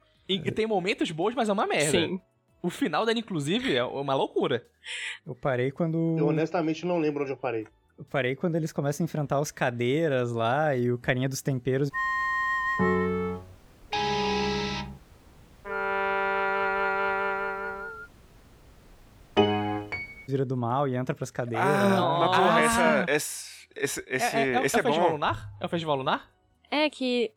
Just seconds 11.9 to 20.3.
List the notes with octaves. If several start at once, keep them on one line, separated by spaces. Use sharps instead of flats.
C6 A#6
F#2 A4
C#2 G3 D#4 E4 G#4 G#5
G3 A4 F6
G#2 D#4 G#4 F#5 D#7 F#7
C#7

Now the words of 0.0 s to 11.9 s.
E tem momentos bons, mas é uma merda. Sim. O final dele, inclusive, é uma loucura. Eu parei quando. Eu honestamente não lembro onde eu parei. Eu parei quando eles começam a enfrentar os cadeiras lá e o carinha dos temperos